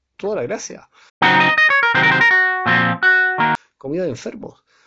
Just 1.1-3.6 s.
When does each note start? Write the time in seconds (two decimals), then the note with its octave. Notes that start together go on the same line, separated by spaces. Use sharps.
1.22 C#3 F#3 C4 D#4 F#5
1.40 D#5
1.58 D#5
1.70 C#5
1.83 A#4
1.94 C3 D#3 F#3 C5
2.03 A#4
2.12 C5
2.21 A#4
2.31 F#4
2.66 A#2 F3 C4
3.03 F#4
3.38 D#3 A#3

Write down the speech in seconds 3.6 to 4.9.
comida de enfermos.